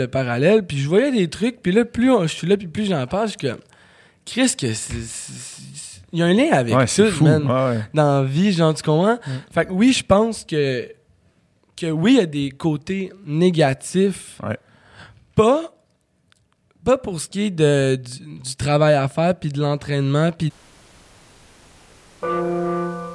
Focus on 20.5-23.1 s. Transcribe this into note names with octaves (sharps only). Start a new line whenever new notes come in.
F3 B4 D6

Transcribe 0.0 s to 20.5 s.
le parallèle, puis je voyais des trucs, puis là, plus on- je suis là, puis plus j'en parle, je suis comme. Chris, que c'est. c'est- Il y a un lien avec Ouais, c'est ça, fou. man. Ouais, ouais. Dans la vie, genre, tu comprends? Fait que oui, je pense que. Que oui, il y a des côtés négatifs. Ouais. Pas pas pour ce qui est de, du, du travail à faire, puis de l'entraînement, puis